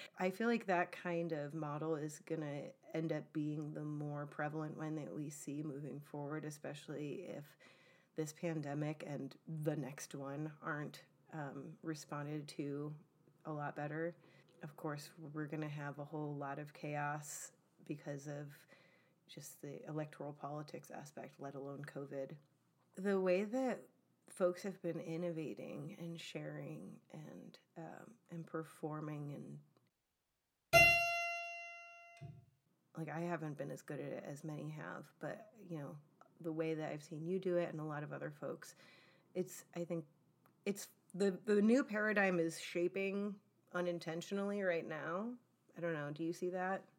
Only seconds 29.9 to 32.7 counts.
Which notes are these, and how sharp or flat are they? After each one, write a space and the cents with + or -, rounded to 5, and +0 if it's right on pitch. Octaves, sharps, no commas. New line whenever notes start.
F5 -30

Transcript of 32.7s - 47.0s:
like I haven't been as good at it as many have, but you know the way that I've seen you do it and a lot of other folks, it's I think it's the the new paradigm is shaping unintentionally right now. I don't know. Do you see that?